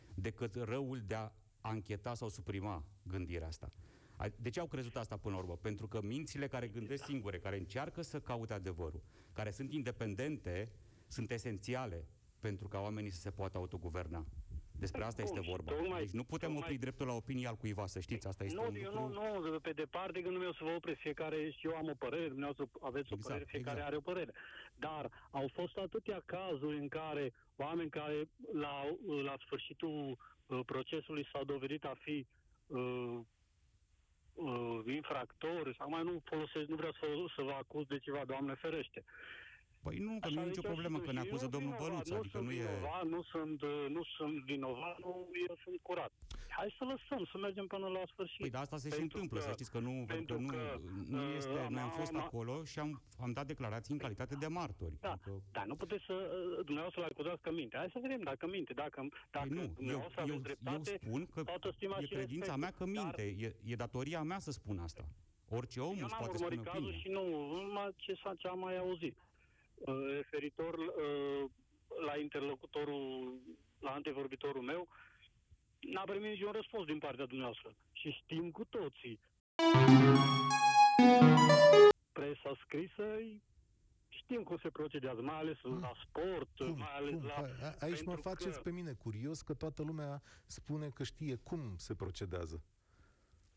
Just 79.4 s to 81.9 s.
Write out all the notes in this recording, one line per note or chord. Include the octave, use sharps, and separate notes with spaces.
E4
C3
C4
C#3
C#6
G#5
B3
D#3
B5
D5
G#4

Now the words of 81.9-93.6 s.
presa scrisă e știm cum se procedează, mai ales hmm. la sport, cum? mai ales cum? la... A, aici mă faceți că... pe mine curios că toată lumea spune că știe cum se procedează.